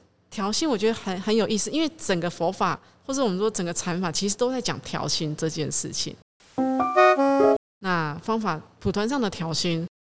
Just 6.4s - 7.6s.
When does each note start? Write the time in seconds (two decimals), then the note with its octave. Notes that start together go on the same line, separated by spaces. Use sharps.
6.58 C4
6.79 F#5 D6
6.96 F#4 D#5
7.17 C#4
7.40 G#4 D#5 E5